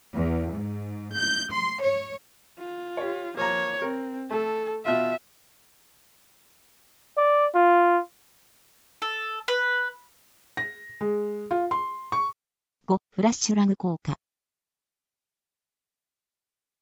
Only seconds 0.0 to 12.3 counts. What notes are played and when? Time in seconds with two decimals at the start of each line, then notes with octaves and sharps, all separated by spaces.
0.14 E2
0.52 G#2
1.15 G6
1.51 C6
1.81 C#5
2.59 F4
2.97 G4 C#5
3.37 F3 A#3 C#5 A#5
3.82 C4 A#4
4.30 A3 A4
4.85 B2 F4 E5
7.17 D5
7.55 F4
9.02 A4
9.48 B4
10.57 A#6
11.01 G#3
11.51 F4
11.71 C6
12.12 C#6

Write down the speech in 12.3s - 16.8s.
5、フラッシュラグ効果。